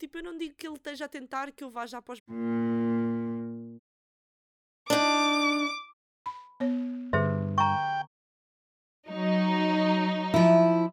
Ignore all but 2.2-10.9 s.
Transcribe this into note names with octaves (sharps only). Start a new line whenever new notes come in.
A#2
D4 D#4 D6
B5
B3 C#5
G2 D3 G#4 C5 E5
G5 A#5 C#6
F#3 D#4
F3 E4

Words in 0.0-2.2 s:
Tipo, eu não digo que ele esteja a tentar que eu vá já para os